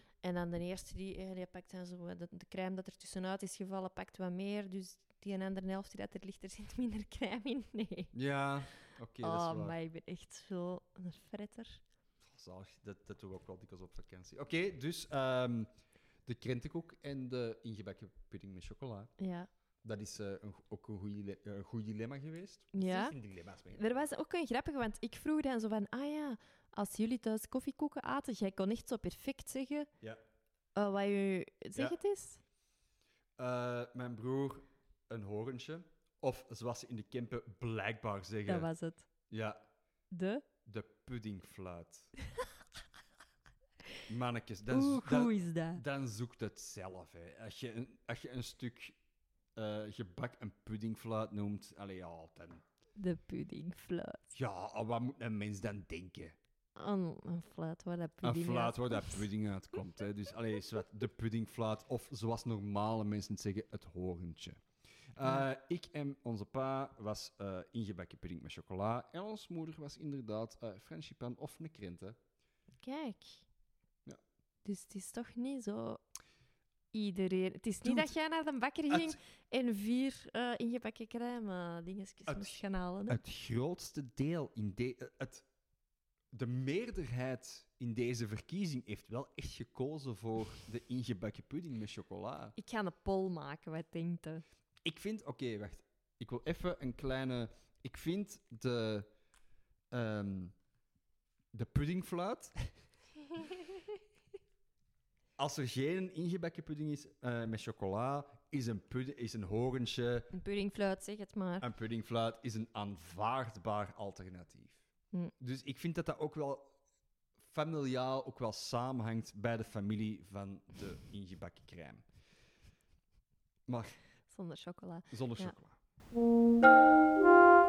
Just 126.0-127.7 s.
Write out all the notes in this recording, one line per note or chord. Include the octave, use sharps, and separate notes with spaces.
A#3
D#4 C5 G5 F6
F4 G4